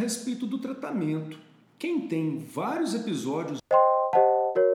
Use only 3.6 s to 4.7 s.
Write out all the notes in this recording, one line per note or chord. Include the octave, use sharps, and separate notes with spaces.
C5 D#5 G5 C6
G4 C5 D#5 F#5 A5
F#4 A#4 C#5